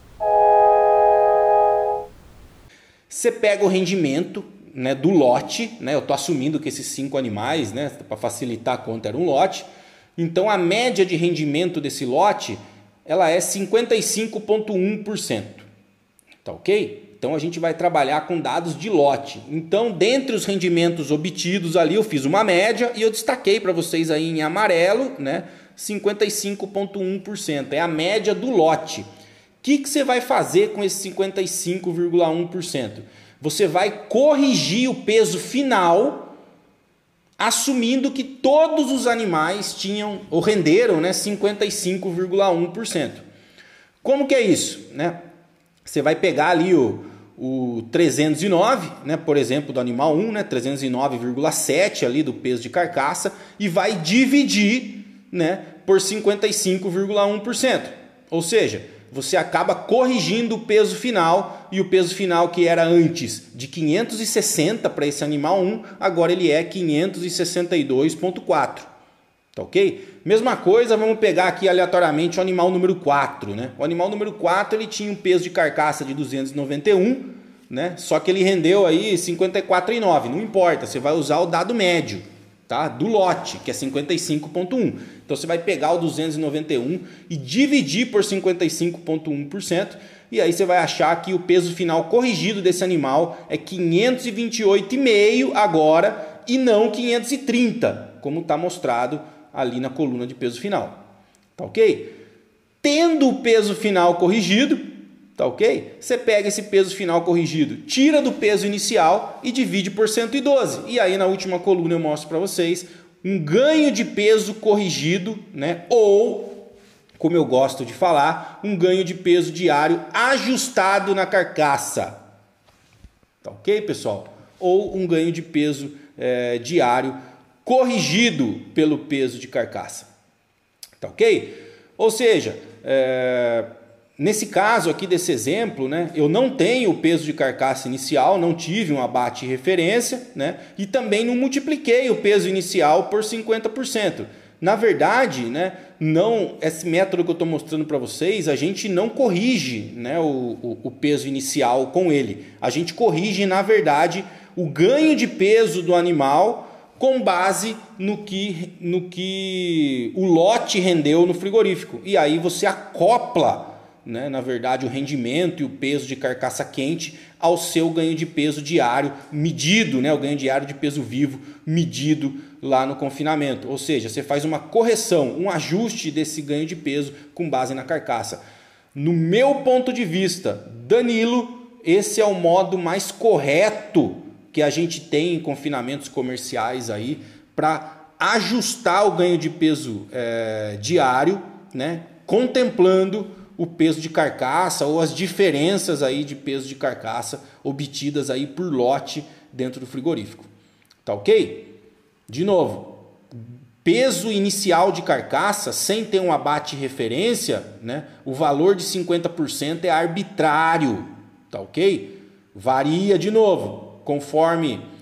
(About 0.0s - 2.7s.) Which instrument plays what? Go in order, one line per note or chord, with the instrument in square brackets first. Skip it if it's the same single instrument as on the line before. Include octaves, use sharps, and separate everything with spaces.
[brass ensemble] G#4 B4 D#5 F5 G5 G#5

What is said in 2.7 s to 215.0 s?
Você pega o rendimento né, do lote, né? eu estou assumindo que esses cinco animais, né, para facilitar a conta, era um lote. Então a média de rendimento desse lote ela é 55,1%. Tá ok? Então a gente vai trabalhar com dados de lote. Então, dentre os rendimentos obtidos ali, eu fiz uma média e eu destaquei para vocês aí em amarelo, né? 55,1%. É a média do lote. O que, que você vai fazer com esse 55,1%? Você vai corrigir o peso final, assumindo que todos os animais tinham ou renderam né, 55,1%. Como que é isso? Né? Você vai pegar ali o, o 309, né, por exemplo, do animal 1, né, 309,7 ali do peso de carcaça e vai dividir, né, por 55,1%. Ou seja, você acaba corrigindo o peso final e o peso final que era antes de 560 para esse animal 1, agora ele é 562.4. Tá OK? Mesma coisa, vamos pegar aqui aleatoriamente o animal número 4, né? O animal número 4, ele tinha um peso de carcaça de 291, né? Só que ele rendeu aí 54,9, não importa, você vai usar o dado médio, tá? Do lote, que é 55.1. Então você vai pegar o 291 e dividir por 55.1%, e aí você vai achar que o peso final corrigido desse animal é 528,5 agora e não 530, como está mostrado ali na coluna de peso final. Tá ok? Tendo o peso final corrigido, tá ok? Você pega esse peso final corrigido, tira do peso inicial e divide por 112. E aí na última coluna eu mostro para vocês um ganho de peso corrigido, né? Ou, como eu gosto de falar, um ganho de peso diário ajustado na carcaça. Tá ok, pessoal? Ou um ganho de peso é, diário corrigido pelo peso de carcaça. Tá ok? Ou seja, é, nesse caso aqui desse exemplo, né, eu não tenho o peso de carcaça inicial, não tive um abate referência, né, e também não multipliquei o peso inicial por 50%. Na verdade, né, não esse método que eu estou mostrando para vocês, a gente não corrige né, o, o, o peso inicial com ele. A gente corrige, na verdade, o ganho de peso do animal com base no que, no que o lote rendeu no frigorífico. E aí você acopla, né, na verdade, o rendimento e o peso de carcaça quente ao seu ganho de peso diário medido, né, o ganho diário de peso vivo medido lá no confinamento. Ou seja, você faz uma correção, um ajuste desse ganho de peso com base na carcaça. No meu ponto de vista, Danilo, esse é o modo mais correto que a gente tem em confinamentos comerciais aí para ajustar o ganho de peso é, diário, né? contemplando o peso de carcaça ou as diferenças aí de peso de carcaça obtidas aí por lote dentro do frigorífico. Tá ok? De novo, peso inicial de carcaça, sem ter um abate referência, né, o valor de 50% é arbitrário, tá ok? Varia de novo, conforme